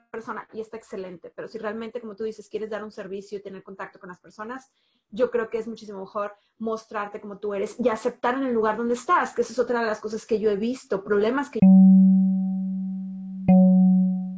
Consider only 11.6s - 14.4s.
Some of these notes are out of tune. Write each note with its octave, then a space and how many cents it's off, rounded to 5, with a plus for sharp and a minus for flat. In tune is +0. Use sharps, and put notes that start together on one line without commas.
F#3 +45
F#3 +5